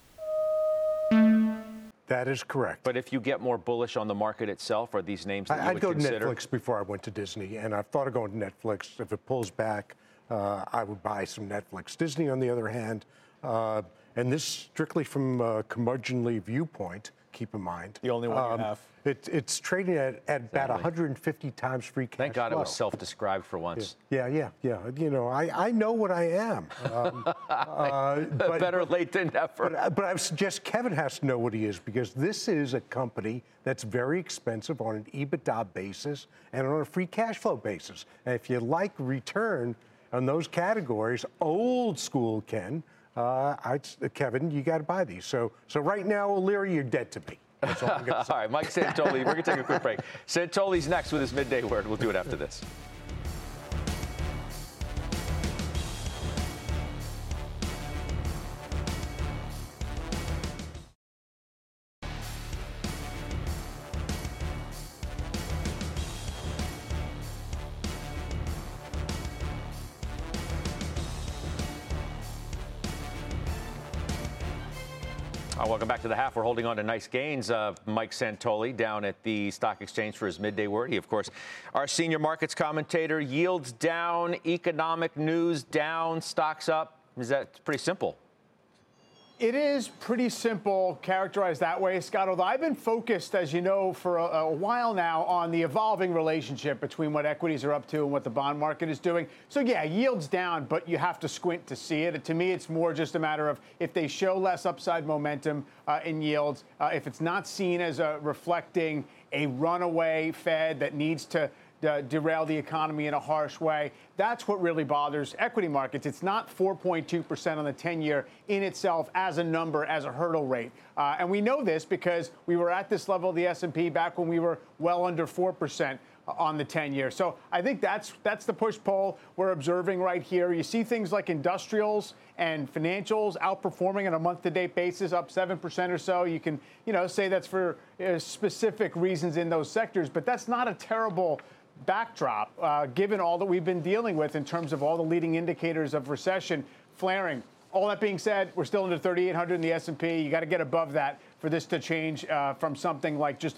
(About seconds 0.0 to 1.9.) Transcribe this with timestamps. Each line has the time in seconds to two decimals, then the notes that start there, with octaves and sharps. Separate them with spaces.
0.20 D#5
1.11 A3